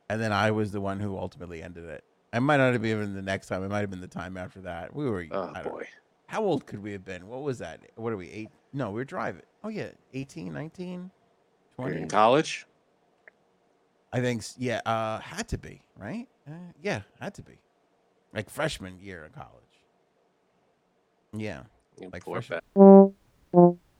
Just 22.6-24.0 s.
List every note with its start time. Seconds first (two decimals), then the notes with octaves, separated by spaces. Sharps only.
22.78 G3
23.54 F3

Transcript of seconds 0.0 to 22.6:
and then I was the one who ultimately ended it. I might not have been the next time. It might have been the time after that. We were. Oh I boy. How old could we have been? What was that? What are we? Eight? No, we were driving. Oh yeah, 18, 19, You're 20. in college. I think. Yeah. Uh, had to be right. Uh, yeah, had to be. Like freshman year of college. Yeah. You Like poor freshman.